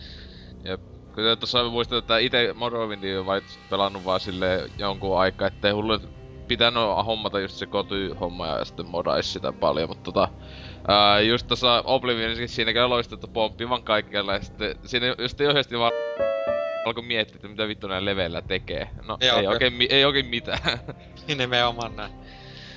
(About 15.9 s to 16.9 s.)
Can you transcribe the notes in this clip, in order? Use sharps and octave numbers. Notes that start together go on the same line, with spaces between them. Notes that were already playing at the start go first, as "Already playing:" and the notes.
Already playing: A#4 D5
C#5 E5
D5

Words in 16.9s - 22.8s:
alkoi miettiä, että mitä vittu näin leveillä tekee. No Joo, ei, oikein, ei oikein mitään. Nimenomaan näin.